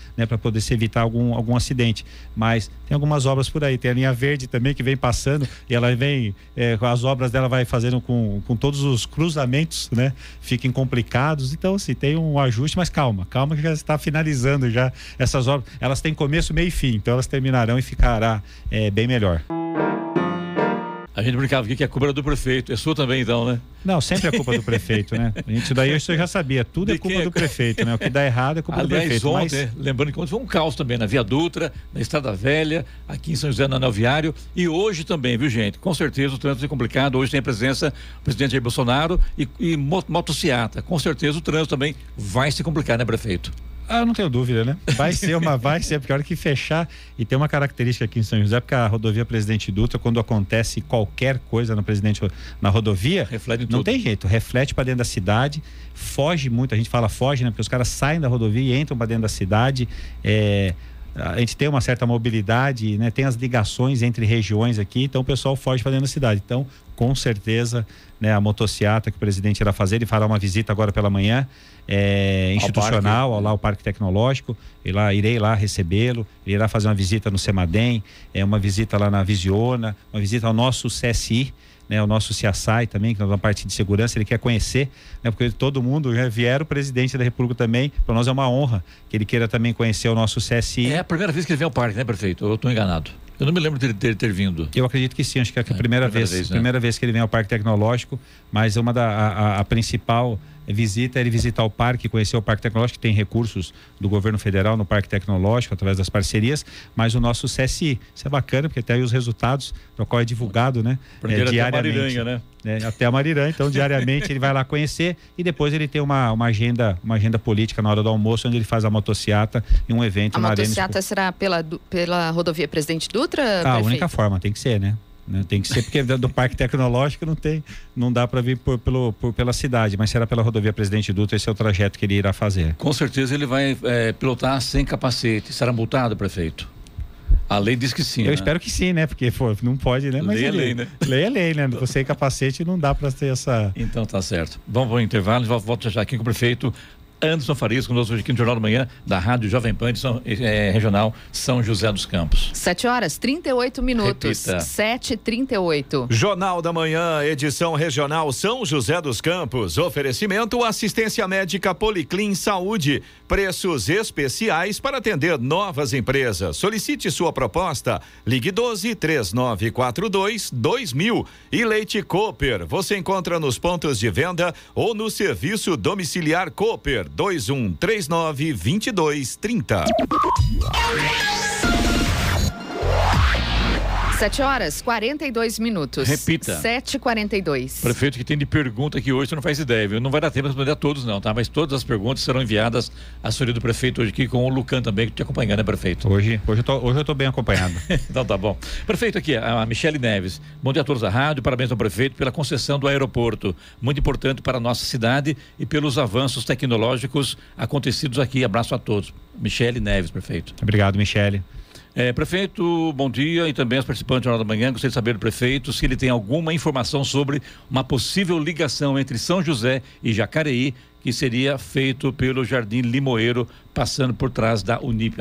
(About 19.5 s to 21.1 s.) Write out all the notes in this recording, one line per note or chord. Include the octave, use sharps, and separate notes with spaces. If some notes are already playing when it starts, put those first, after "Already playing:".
Already playing: E3
D#3 G3 A#3
G2 F3
D#3 G3 A#3